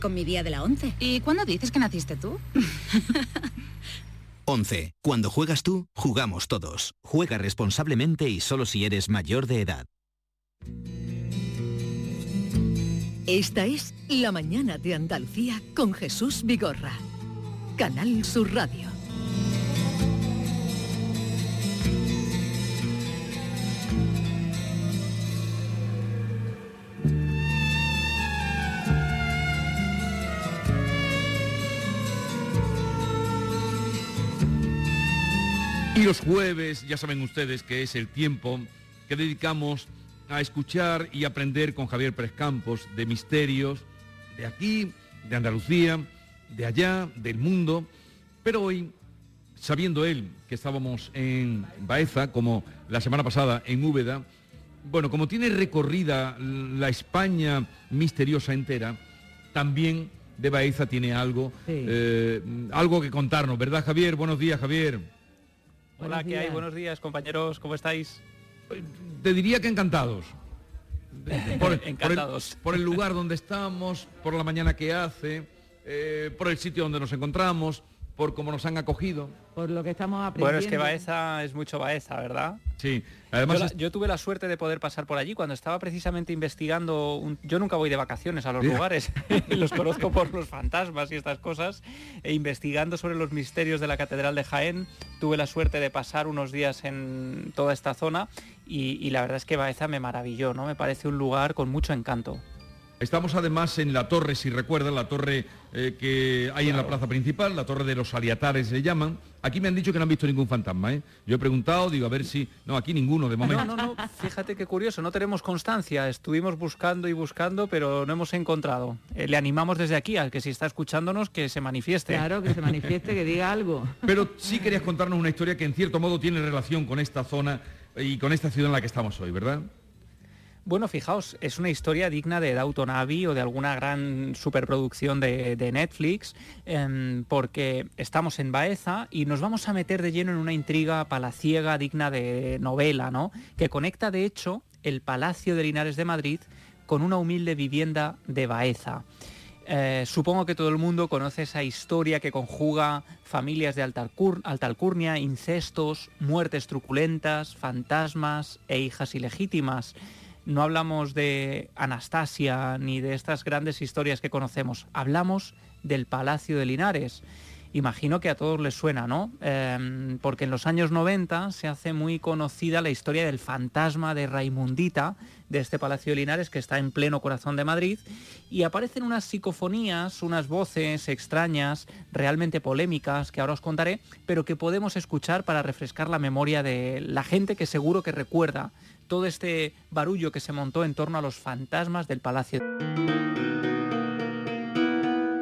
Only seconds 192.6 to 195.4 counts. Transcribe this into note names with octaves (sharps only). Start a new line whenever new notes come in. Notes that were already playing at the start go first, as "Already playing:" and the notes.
Already playing: A#3 B4
D#3
E4
A#3 D#4
B2 D#4
B2 D#4
A#3
A#3
A#3
B3 E4
B3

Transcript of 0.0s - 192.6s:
con mi día de la 11. ¿Y cuándo dices que naciste tú? 11. Cuando juegas tú, jugamos todos. Juega responsablemente y solo si eres mayor de edad. Esta es La Mañana de Andalucía con Jesús Vigorra. Canal Sur Radio. Y los jueves, ya saben ustedes que es el tiempo que dedicamos a escuchar y aprender con Javier Pérez Campos de misterios de aquí, de Andalucía, de allá, del mundo. Pero hoy, sabiendo él que estábamos en Baeza, como la semana pasada en Úbeda, bueno, como tiene recorrida la España misteriosa entera, también de Baeza tiene algo, eh, algo que contarnos, ¿verdad Javier? Buenos días Javier. Hola, ¿qué hay? Buenos días, compañeros, ¿cómo estáis? Te diría que encantados. Por, encantados. Por el, lugar donde estamos, por la mañana que hace, eh, por el sitio donde nos encontramos, por cómo nos han acogido. Por lo que estamos aprendiendo. Bueno, es que Baeza es mucho Baeza, ¿verdad? Sí. Además yo, tuve la suerte de poder pasar por allí cuando estaba precisamente investigando. Yo nunca voy de vacaciones a los lugares, los conozco por los fantasmas y estas cosas. E investigando sobre los misterios de la Catedral de Jaén, tuve la suerte de pasar unos días en toda esta zona y, la verdad es que Baeza me maravilló, ¿no? Me parece un lugar con mucho encanto. Estamos además en la torre, si recuerdan, la torre eh, que hay en la plaza principal, la torre de los aliatares se llaman. Aquí me han dicho que no han visto ningún fantasma, ¿eh? Yo he preguntado, digo, a ver si... No, aquí ninguno de momento. No, no, no, fíjate qué curioso, no tenemos constancia. Estuvimos buscando y buscando, pero no hemos encontrado. Eh, le animamos desde aquí al que si está escuchándonos que se manifieste. Claro, que se manifieste, que diga algo. Pero sí querías contarnos una historia que en cierto modo tiene relación con esta zona y con esta ciudad en la que estamos hoy, ¿verdad? Bueno, fijaos, es una historia digna de Downton o de alguna gran superproducción de, Netflix, em, porque estamos en Baeza y nos vamos a meter de lleno en una intriga palaciega digna de novela, ¿no? Que conecta, de hecho, el Palacio de Linares de Madrid con una humilde vivienda de Baeza. Eh, supongo que todo el mundo conoce esa historia que conjuga familias de alta, alcurnia, incestos, muertes truculentas, fantasmas e hijas ilegítimas no hablamos de Anastasia ni de estas grandes historias que conocemos, hablamos del Palacio de Linares. Imagino que a todos les suena, ¿no? Em, porque en los años 90 se hace muy conocida la historia del fantasma de Raimundita, de este Palacio de Linares que está en pleno corazón de Madrid, y aparecen unas psicofonías, unas voces extrañas, realmente polémicas, que ahora os contaré, pero que podemos escuchar para refrescar la memoria de la gente que seguro que recuerda todo este barullo que se montó en torno a los fantasmas del Palacio